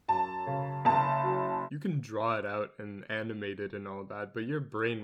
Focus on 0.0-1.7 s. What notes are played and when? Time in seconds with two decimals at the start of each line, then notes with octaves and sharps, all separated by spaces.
0.08 F#2 A5
0.46 C#3
0.85 F#1 A5
1.24 F#3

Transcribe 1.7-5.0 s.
you can draw it out and animate it and all that, but your brain